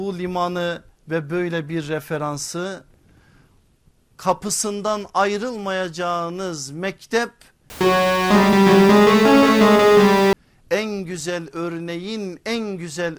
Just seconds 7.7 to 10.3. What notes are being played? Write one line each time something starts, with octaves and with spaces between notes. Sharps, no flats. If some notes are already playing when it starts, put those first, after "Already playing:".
F#3
G#3
G3
G3
F#3
G3
G#3
A3
C#4
A3
G#3
G#3
G3